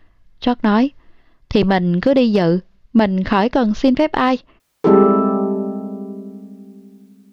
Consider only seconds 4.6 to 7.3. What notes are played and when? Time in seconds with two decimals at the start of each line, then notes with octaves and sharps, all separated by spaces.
4.84 G3 G#3 C4 E4 G4 A4